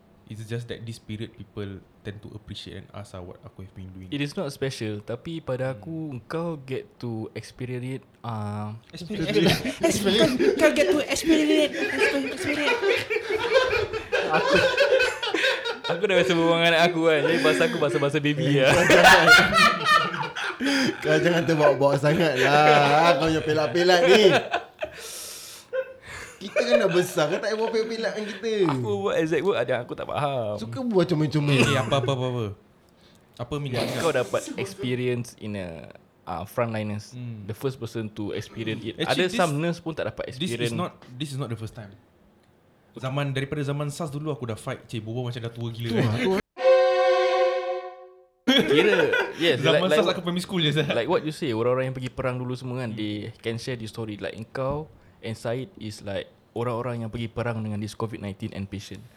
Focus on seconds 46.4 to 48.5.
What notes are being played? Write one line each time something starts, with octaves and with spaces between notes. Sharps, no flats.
F#4 C5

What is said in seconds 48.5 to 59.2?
Kira yes Zaman like, SARS like, aku primary school je Zah. like what you say orang-orang yang pergi perang dulu semua kan they can share this story like engkau and Said is like orang-orang yang pergi perang dengan this COVID-19 and patient.